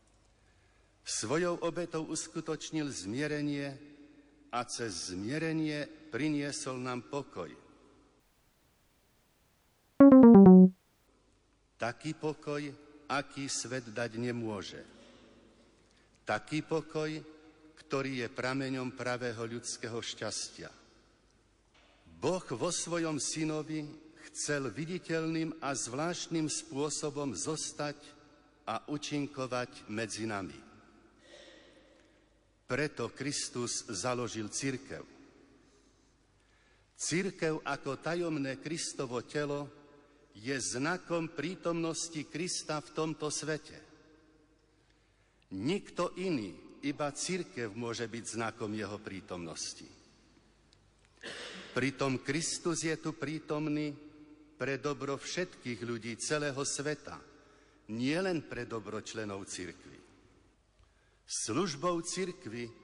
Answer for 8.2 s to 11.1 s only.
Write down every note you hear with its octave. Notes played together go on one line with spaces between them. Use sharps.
C#4
C4
A#3
G3
F#3